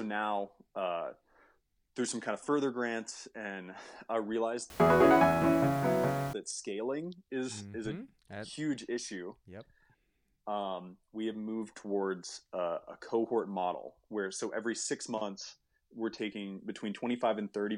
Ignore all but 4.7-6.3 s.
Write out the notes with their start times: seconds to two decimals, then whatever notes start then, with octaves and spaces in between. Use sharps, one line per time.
4.80 E2 E4 G#4
4.90 F#4 B4
5.00 E3 C#4 E4 G#4
5.11 F#5 B5
5.21 E2 E5 G#5
5.42 E3 C#4 E4
5.62 C#3
5.83 F#3 B3 E4
6.03 C#3